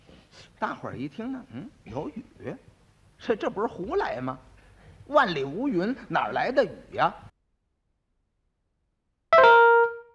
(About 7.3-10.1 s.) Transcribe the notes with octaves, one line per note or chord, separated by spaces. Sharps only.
E5
C5
A#4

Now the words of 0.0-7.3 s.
大伙儿一听呢，嗯，有雨，这这不是胡来吗？万里无云，哪来的雨呀？